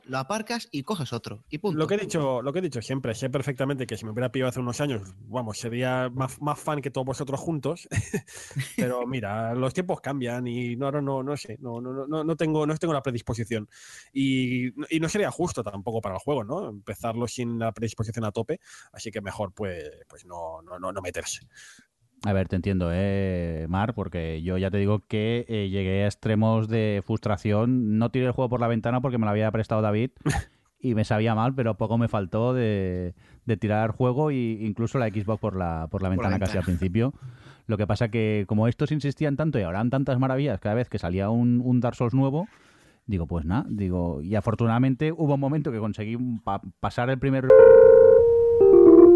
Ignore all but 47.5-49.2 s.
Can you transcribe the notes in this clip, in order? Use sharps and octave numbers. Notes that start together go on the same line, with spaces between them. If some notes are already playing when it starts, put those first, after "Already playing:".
Already playing: A4 C5
A#4
G4
F4
E4
F4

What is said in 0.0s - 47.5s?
lo aparcas y coges otro. Y punto. Lo que he dicho, lo que he dicho siempre, sé perfectamente que si me hubiera pillado hace unos años, vamos, sería más, más fan que todos vosotros juntos. Pero mira, los tiempos cambian y no, ahora no, no sé, no, no, no, no tengo, no tengo la predisposición. Y, y no sería justo tampoco para el juego, ¿no? Empezarlo sin la predisposición a tope, así que mejor pues, pues no, no, no, no meterse. A ver, te entiendo, eh, Mar, porque yo ya te digo que eh, llegué a extremos de frustración. No tiré el juego por la ventana porque me lo había prestado David y me sabía mal, pero poco me faltó de, de tirar juego e incluso la Xbox por la, por la la ventana casi ventana. al principio. Lo que pasa que como estos insistían tanto y habrán tantas maravillas cada vez que salía un, un Dark Souls nuevo, digo, pues nada, digo, y afortunadamente hubo un momento que conseguí pa- pasar el primer